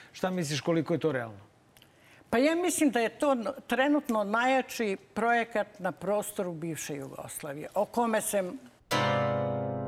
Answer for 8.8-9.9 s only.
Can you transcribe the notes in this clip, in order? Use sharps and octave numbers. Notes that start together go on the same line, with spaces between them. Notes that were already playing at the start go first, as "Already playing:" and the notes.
G#2 C3 B3 F4 D5 B5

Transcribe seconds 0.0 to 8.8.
šta misliš koliko je to realno? Pa ja mislim da je to trenutno najjači projekat na prostoru bivše Jugoslavije, o kome se